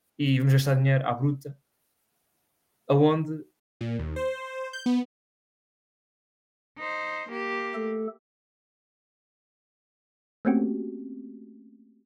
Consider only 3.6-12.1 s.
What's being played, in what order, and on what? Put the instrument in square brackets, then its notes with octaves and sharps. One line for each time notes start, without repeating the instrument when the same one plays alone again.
[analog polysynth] A#2
D#2
C5
G6
B3
[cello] D#4 C5
A#3 G4
[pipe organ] A3 A4
[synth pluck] A3 A#3 C4 C#4 F#4 G4